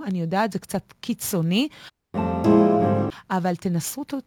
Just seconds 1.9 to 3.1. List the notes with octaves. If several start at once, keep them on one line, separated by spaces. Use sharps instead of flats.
F2 G3 A3 A5
A#2 F3 G3 G#3 E4 F4
G#2 D3 G3 C4